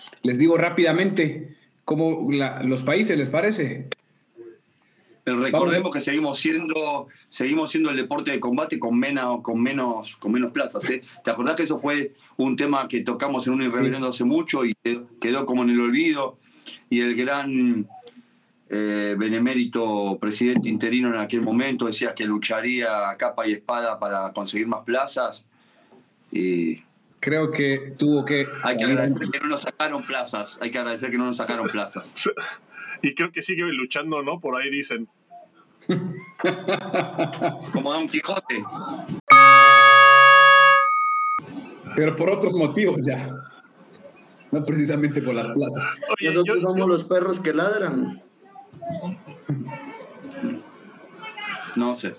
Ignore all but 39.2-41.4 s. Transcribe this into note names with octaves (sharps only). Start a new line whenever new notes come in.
C#5 D#6 C#7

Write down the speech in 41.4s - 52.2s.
Pero por otros motivos ya. No precisamente por las plazas. Nosotros somos los perros que ladran. No sé.